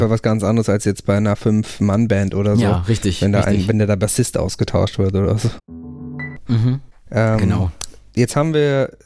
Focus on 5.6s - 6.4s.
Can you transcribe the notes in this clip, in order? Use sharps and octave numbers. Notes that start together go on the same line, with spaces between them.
E2
D3
E2
D3
B6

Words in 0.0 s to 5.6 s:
Fall was ganz anderes als jetzt bei einer Fünf-Mann-Band oder so. Ja, richtig. wenn da richtig. ein, wenn da der Bassist ausgetauscht wird oder so.